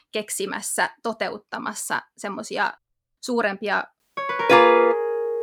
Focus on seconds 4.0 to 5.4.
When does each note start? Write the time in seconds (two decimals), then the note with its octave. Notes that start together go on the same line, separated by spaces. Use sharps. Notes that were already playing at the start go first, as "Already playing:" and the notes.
4.17 C#5
4.29 B4
4.39 A#4
4.49 A#3 F4 G#4 B4